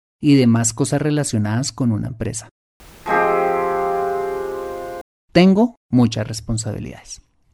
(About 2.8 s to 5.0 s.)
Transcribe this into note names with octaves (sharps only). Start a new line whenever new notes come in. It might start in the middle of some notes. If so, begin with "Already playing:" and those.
F3 G#3 C4 G4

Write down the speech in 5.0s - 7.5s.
Tengo muchas responsabilidades.